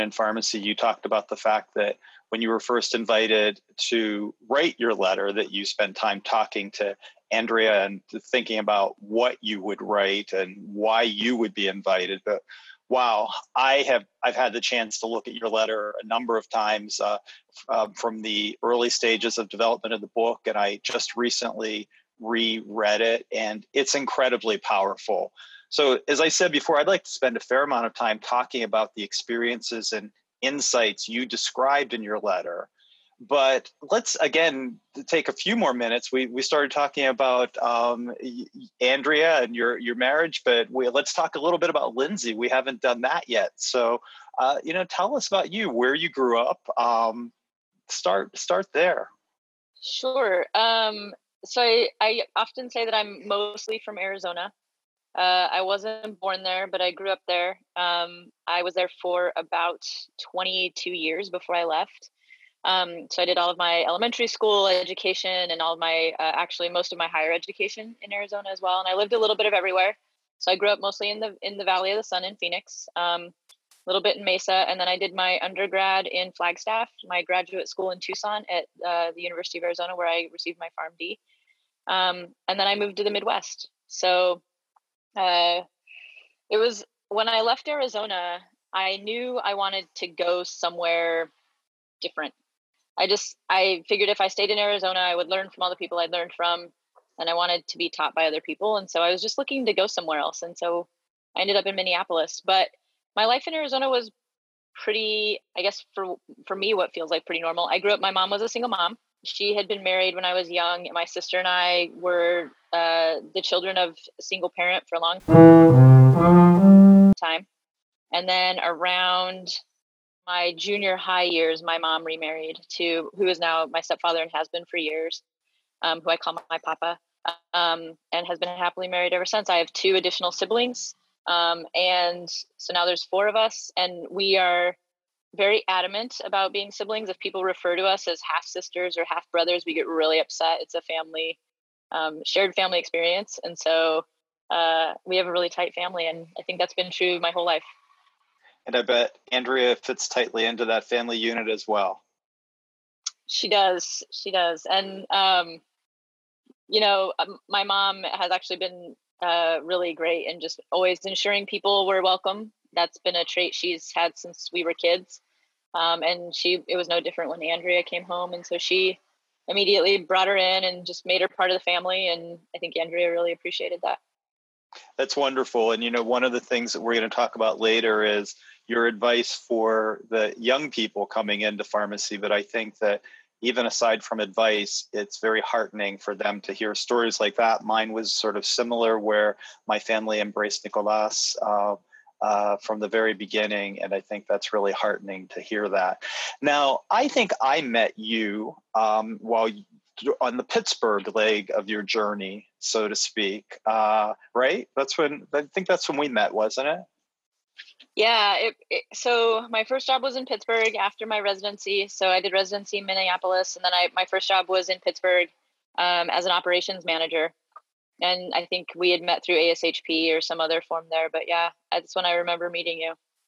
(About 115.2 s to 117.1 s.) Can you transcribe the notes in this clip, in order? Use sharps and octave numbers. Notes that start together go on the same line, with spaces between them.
E3
C3
F3
G3